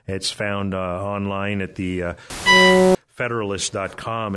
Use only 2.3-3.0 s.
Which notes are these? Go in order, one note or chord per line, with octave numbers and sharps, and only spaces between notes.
F#3 B5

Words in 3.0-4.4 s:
Federalist.com.